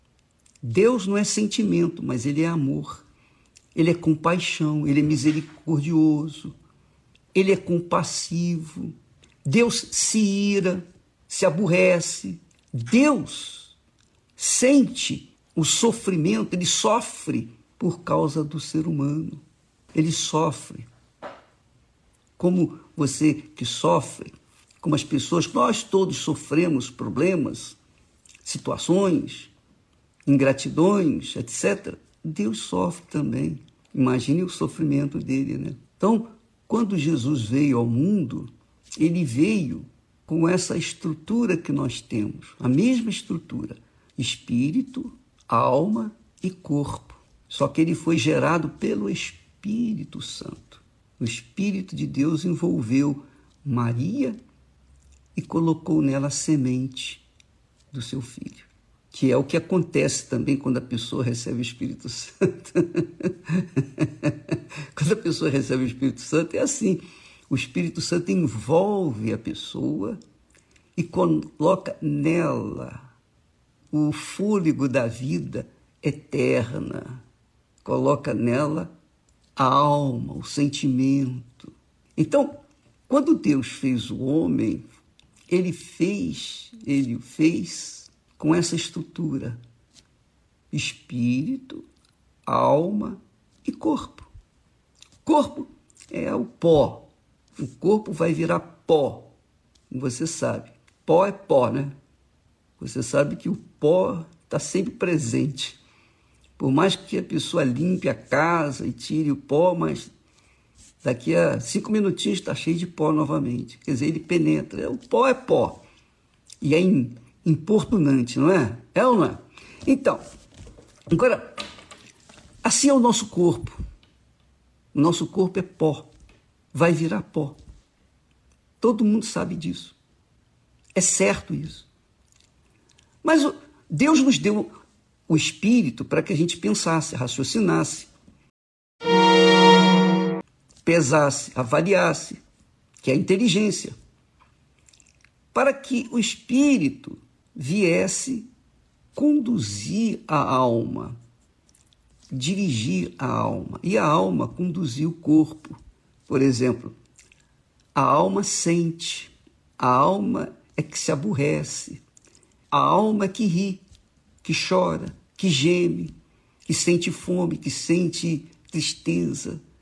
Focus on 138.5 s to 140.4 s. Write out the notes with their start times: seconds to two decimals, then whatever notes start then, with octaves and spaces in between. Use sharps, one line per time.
139.04 E3 F#3 A#4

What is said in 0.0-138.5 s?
Deus não é sentimento, mas Ele é amor. Ele é compaixão, Ele é misericordioso, Ele é compassivo. Deus se ira, se aborrece. Deus sente o sofrimento, Ele sofre por causa do ser humano. Ele sofre. Como você que sofre, como as pessoas, nós todos sofremos problemas, situações, ingratidões, etc. Deus sofre também. Imagine o sofrimento dele, né? Então, quando Jesus veio ao mundo, ele veio com essa estrutura que nós temos, a mesma estrutura: espírito, alma e corpo. Só que ele foi gerado pelo Espírito Santo. O Espírito de Deus envolveu Maria e colocou nela a semente do seu filho, que é o que acontece também quando a pessoa recebe o Espírito Santo. quando a pessoa recebe o Espírito Santo, é assim: o Espírito Santo envolve a pessoa e coloca nela o fôlego da vida eterna, coloca nela a alma, o sentimento. Então, quando Deus fez o homem, ele fez, ele o fez com essa estrutura: espírito, alma e corpo. Corpo é o pó. O corpo vai virar pó. Você sabe. Pó é pó, né? Você sabe que o pó está sempre presente. Por mais que a pessoa limpe a casa e tire o pó, mas daqui a cinco minutinhos está cheio de pó novamente. Quer dizer, ele penetra. O pó é pó. E é importunante, não é? É ou não é? Então, agora, assim é o nosso corpo. O nosso corpo é pó. Vai virar pó. Todo mundo sabe disso. É certo isso. Mas Deus nos deu o espírito para que a gente pensasse, raciocinasse,